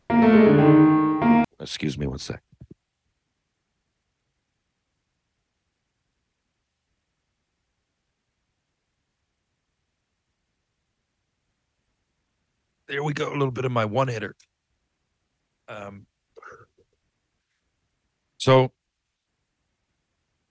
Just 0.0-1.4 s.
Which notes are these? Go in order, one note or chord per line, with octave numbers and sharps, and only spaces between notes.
A#3
A3
G#3
D3
D#3
A#3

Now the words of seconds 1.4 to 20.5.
Excuse me one sec. There we go. A little bit of my one hitter. Um, so